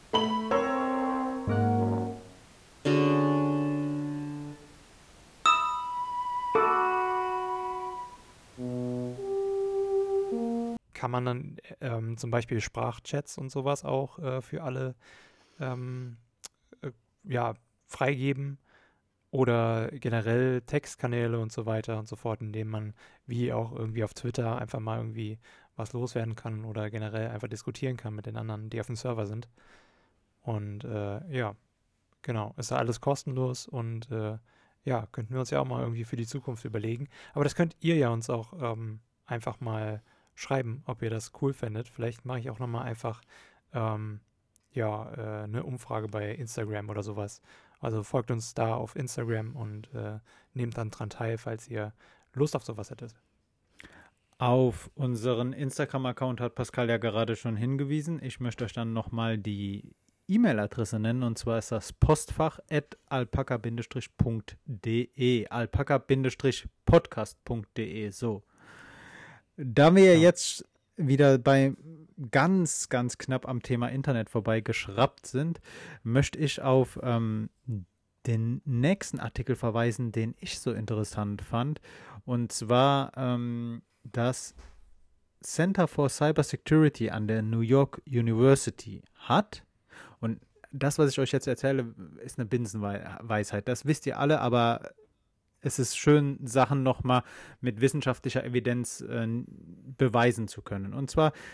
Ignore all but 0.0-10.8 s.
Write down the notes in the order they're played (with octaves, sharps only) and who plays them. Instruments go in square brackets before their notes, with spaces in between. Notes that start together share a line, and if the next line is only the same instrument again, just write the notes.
[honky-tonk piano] A3 B5 F#7
[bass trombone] C4 [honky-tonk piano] A#4 C#5 E6 [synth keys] C5
[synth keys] G#2 A#3 F#5
[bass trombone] F#2
[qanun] D3 C#4 F#4 G#4
[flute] B5 [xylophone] D#6 [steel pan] E6
[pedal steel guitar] F#4 D6 [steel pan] A4
[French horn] B2
G4
A#3